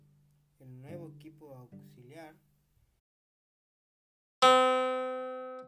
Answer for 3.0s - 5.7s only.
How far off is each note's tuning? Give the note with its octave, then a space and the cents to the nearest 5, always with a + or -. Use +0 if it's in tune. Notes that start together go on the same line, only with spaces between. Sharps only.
C4 -35